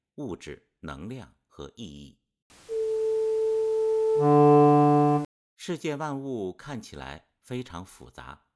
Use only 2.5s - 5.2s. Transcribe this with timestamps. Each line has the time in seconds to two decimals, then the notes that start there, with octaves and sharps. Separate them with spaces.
2.71 A4
4.18 D3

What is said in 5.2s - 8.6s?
世界万物看起来非常复杂，